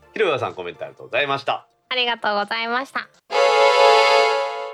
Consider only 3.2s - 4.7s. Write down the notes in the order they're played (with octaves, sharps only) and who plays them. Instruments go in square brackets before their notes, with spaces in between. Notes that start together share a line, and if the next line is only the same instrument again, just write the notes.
[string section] G#4 A4 B4 C#5 F5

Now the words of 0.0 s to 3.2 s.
ひろやさんコメントありがとうございましたありがとうございました。